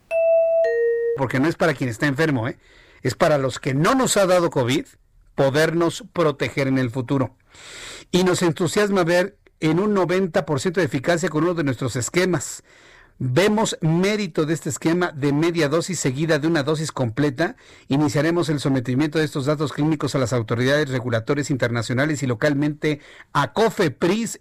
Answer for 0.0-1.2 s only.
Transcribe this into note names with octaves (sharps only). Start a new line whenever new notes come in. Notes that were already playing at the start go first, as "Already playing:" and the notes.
E5
A#4